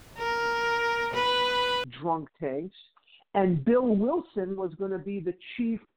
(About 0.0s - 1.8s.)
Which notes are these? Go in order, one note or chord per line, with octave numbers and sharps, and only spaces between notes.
A#4
B4